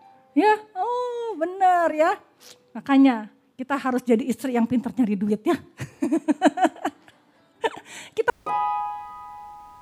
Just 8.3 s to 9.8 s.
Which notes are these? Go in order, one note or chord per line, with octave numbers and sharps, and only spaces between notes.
G#5 B5 D#6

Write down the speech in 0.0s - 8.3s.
Ya, oh bener ya. Makanya kita harus jadi istri yang pinter nyari duit ya. kita